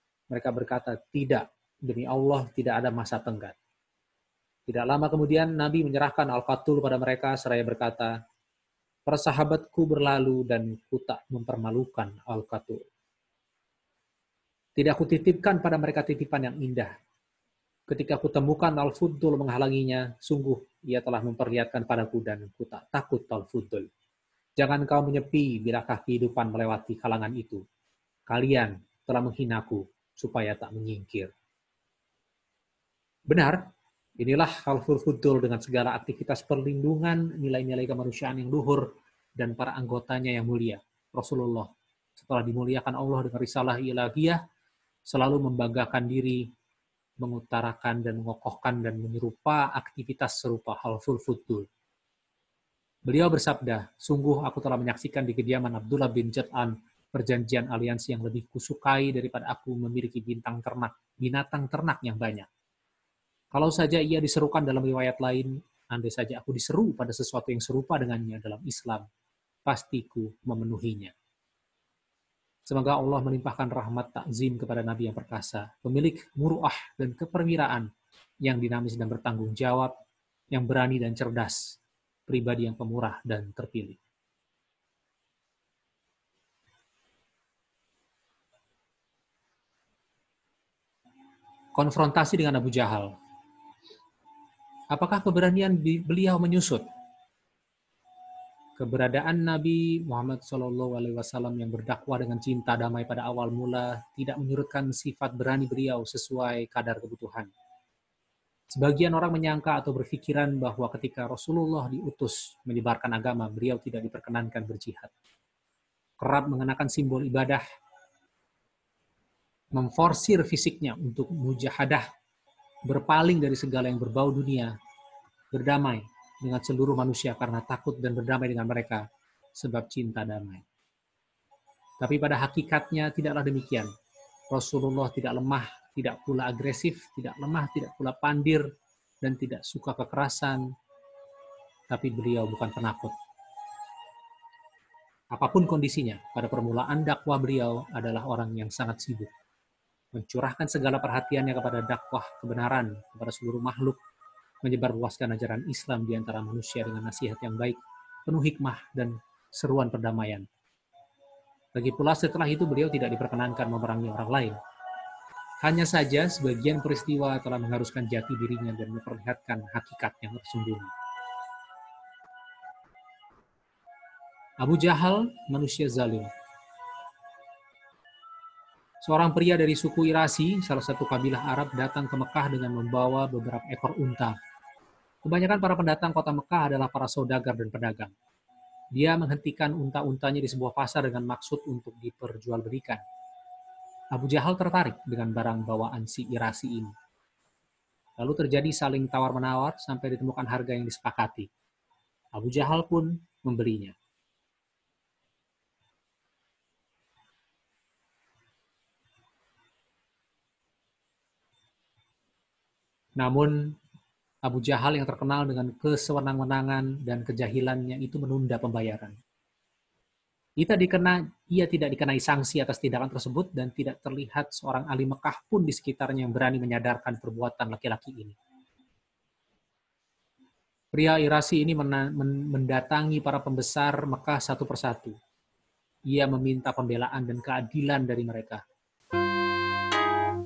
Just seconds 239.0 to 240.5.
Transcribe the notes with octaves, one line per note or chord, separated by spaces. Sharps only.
G2 F4 C5
D#4 E4 G#4